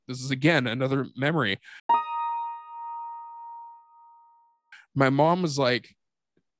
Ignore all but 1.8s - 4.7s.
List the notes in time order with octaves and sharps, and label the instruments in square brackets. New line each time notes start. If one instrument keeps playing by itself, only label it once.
[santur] A#5 D#6